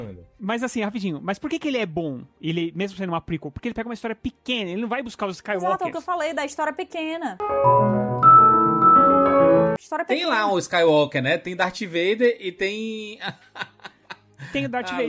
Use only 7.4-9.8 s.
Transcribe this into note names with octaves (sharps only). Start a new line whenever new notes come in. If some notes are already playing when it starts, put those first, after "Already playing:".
Already playing: G#4
C#5
B2 B5
G#3
B3
B2
D#3 E6
A3
E4
D#3
F#3 E6
C#4
G#4
C#5
E3
A3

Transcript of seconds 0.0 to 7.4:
Vamos. Mas assim, rapidinho. Mas por que, que ele é bom? Ele, mesmo sendo uma prequel? Porque ele pega uma história pequena, ele não vai buscar os Exato, é o que eu falei, da história pequena.